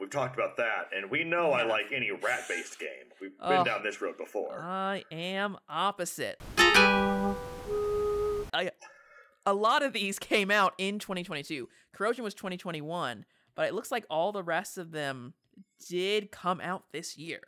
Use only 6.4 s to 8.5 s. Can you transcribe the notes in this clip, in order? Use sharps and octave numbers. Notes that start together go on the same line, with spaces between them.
F4 G#4 A4 A#5
G3 G4 B4 G#5
G#4